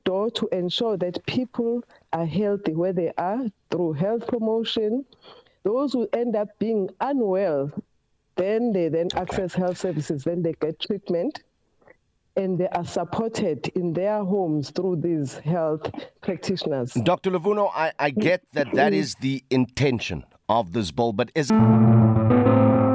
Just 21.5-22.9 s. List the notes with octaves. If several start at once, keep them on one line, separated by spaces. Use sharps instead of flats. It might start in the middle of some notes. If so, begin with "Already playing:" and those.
Already playing: A3
A#2
A#2
A#2
A2
A2
A2 B3
A2 C4
A2
A2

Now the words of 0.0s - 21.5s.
door to ensure that people are healthy where they are through health promotion. Those who end up being unwell, then they then access health services, then they get treatment, and they are supported in their homes through these health practitioners. Dr. Luvuno, I, I get that that mm. is the intention of this bill, but is